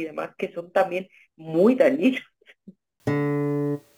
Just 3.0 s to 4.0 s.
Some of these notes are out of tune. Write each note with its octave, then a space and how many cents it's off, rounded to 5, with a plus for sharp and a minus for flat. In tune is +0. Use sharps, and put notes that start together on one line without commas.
D3 -25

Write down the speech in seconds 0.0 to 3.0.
demás, que son también muy dañinos.